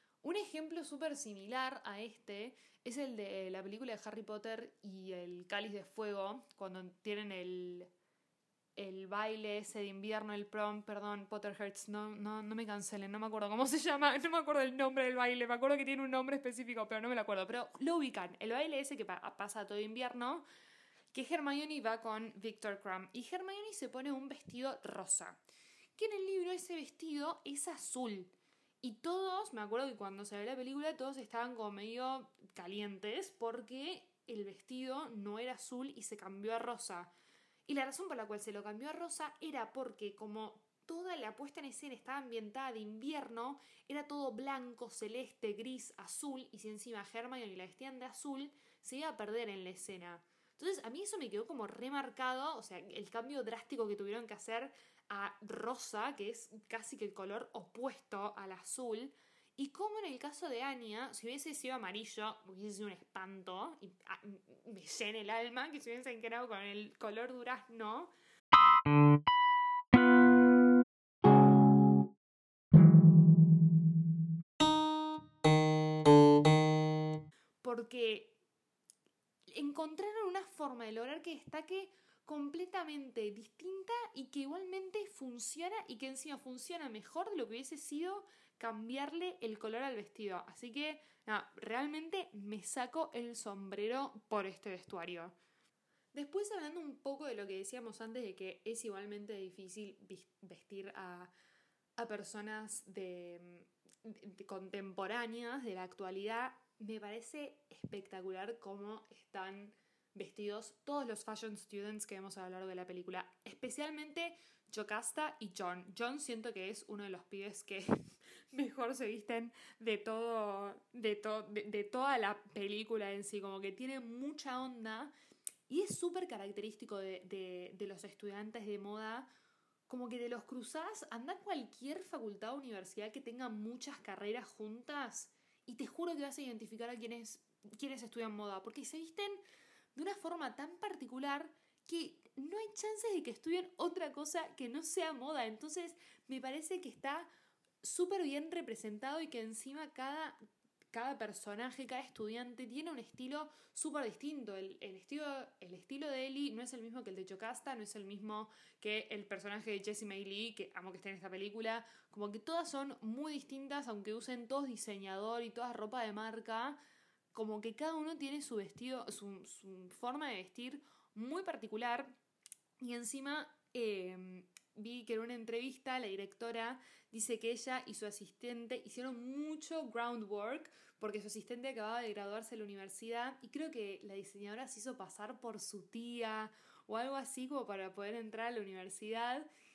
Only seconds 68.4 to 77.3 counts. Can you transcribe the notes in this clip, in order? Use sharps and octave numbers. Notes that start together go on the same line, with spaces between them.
B5 C6 D#6 E6
D3
B5
B3 F4 B4
C#3 G#3 F#4 G#4
D#3 E3 F#3 G#3
D#4
D#3
D3
D#3